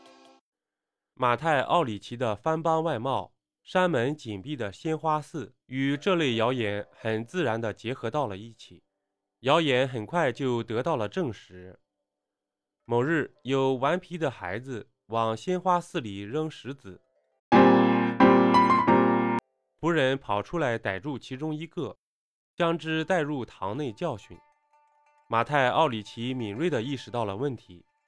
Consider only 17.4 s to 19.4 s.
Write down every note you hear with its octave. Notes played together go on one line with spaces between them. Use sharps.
A#2 G3 C4 G#5
A#2 G3 C4 B5
B5
C6
B5
A#2 G3 C4 A#5